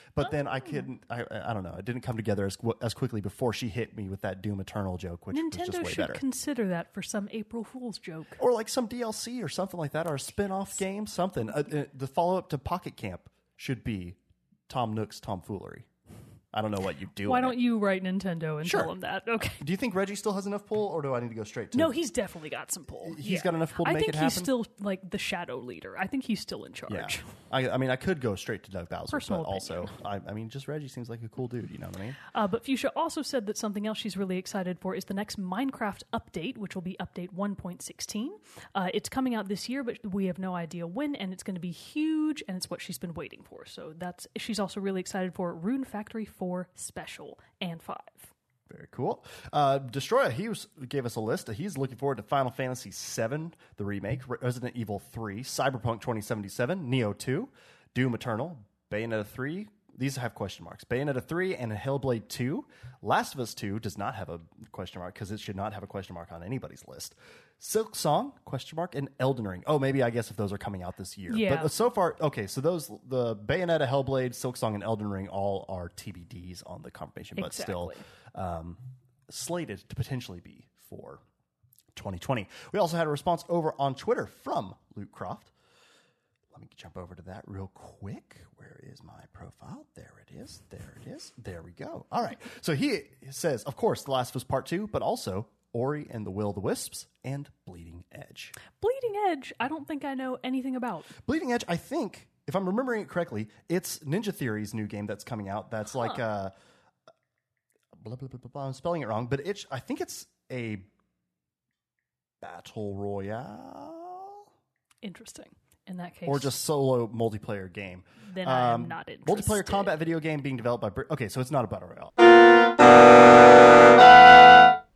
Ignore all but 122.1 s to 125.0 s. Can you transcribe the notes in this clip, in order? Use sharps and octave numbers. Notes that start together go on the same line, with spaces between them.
A#3 B3 F4
B2 E3 A#3 B3 D4
E2 A3 B4 F5 F#5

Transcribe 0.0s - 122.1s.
but then Oh. I couldn't. I, I don't know. It didn't come together as as quickly before she hit me with that Doom Eternal joke, which was just Nintendo way should better. consider that for some April Fool's joke. or like some DLC or something like that, or a spin off game, something. Uh, uh, the follow up to Pocket Camp should be Tom Nook's tomfoolery. I don't know what you do. Why don't it. you write Nintendo and Sure. tell them that? Okay. Do you think Reggie still has enough pull, or do I need to go straight to? No, he's definitely got some pull. He's Yeah. got enough pull to I make think it he's still like the shadow leader. I think he's still in charge. Yeah, I, I mean, I could go straight to Doug Bowser, Personal but also, I, I mean, just Reggie seems like a cool dude. You know what I mean? Uh, but Fuchsia also said that something else she's really excited for is the next Minecraft update, which will be update 1.16. Uh, it's coming out this year, but we have no idea when, and it's going to be huge, and it's what she's been waiting for. So that's she's also really excited for Rune Factory 4 Special and 5. Very cool. Uh, Destroyer, he was, gave us a list. He's looking forward to Final Fantasy VII, the remake, Resident Evil 3, Cyberpunk 2077, Nioh 2, Doom Eternal, Bayonetta 3. These have question marks. Bayonetta 3 and Hellblade 2. Last of Us 2 does not have a question mark because it should not have a question mark on anybody's list. Silksong, question mark, and Elden Ring. Oh, maybe I guess if those are coming out this year. Yeah. But so far, okay, so those, the Bayonetta, Hellblade, Silksong, and Elden Ring all are TBDs on the confirmation, but still um, slated to potentially be for 2020. We also had a response over on Twitter from Luke Croft. Let me jump over to that real quick. Where is my profile? There it is. There it is. There we go. All right. So he says, of course, The Last of Us Part 2, but also Ori and the Will of the Wisps and Bleeding Edge. Bleeding Edge, I don't think I know anything about. Bleeding Edge, I think, if I'm remembering it correctly, it's Ninja Theory's new game that's coming out. That's like uh blah, blah, blah, blah, blah. I'm spelling it wrong, but it's I think it's a battle royale Interesting. In that case, or just solo multiplayer game. Then I am not interested. Multiplayer combat video game being developed by Brit- okay, so it's not a battle royale.